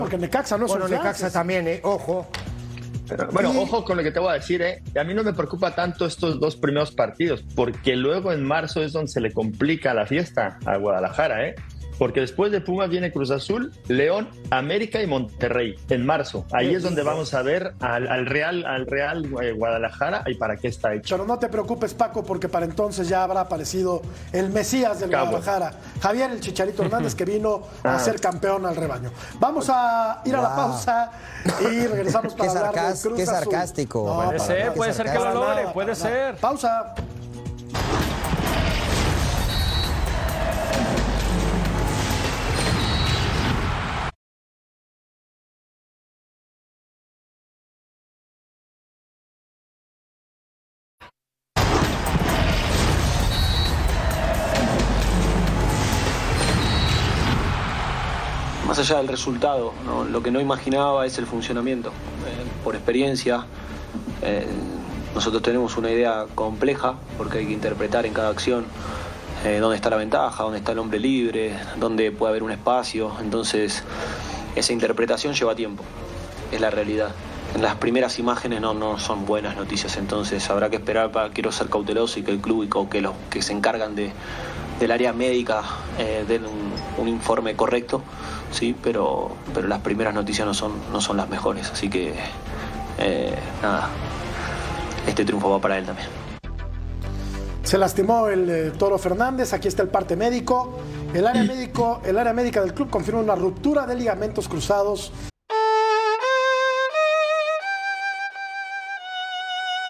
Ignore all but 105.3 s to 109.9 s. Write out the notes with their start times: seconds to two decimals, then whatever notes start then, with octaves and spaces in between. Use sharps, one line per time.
105.51 A4
106.22 C5
106.91 D#5
107.62 G5
108.33 G5
109.02 F#5